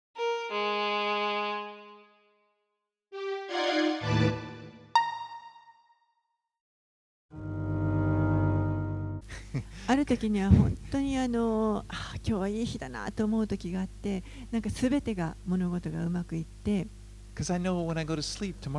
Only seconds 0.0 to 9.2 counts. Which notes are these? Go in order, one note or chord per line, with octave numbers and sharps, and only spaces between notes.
A#4
G#3
G4
D#4 F4 D5 F#5 C6 G#6
D#2 A2 B4 A5 D6
A#5
G1 D#3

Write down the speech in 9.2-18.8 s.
ある時には本当にあのあ今日はいい日だなと思う時があってなんか全てが物事がうまくいって